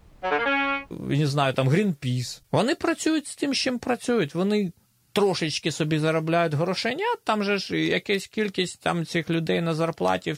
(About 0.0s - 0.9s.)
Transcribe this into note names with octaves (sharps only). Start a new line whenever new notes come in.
F#3
D3
A#3
C#4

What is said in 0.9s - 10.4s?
не знаю, там Грінпіс. Вони працюють з тим, з чим працюють. Вони трошечки собі заробляють грошенят, там же ж якась кількість там цих людей на зарплаті в